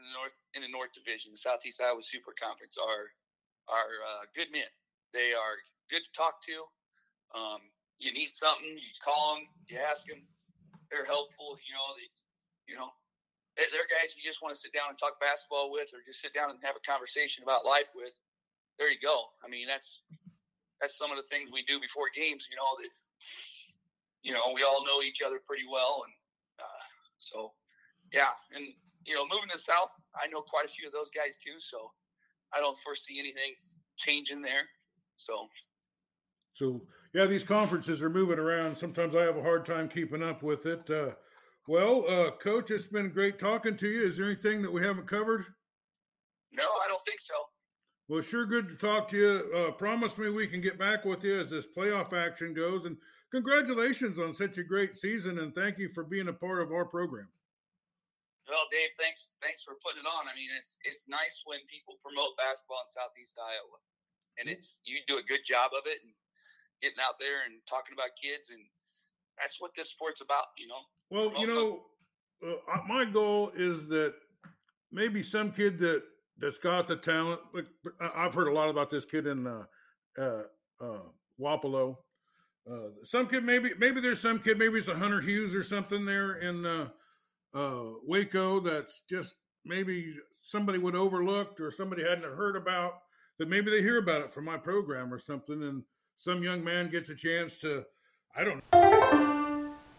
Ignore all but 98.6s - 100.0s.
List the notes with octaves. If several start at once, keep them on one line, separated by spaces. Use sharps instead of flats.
F4
G4
A4
C5
D4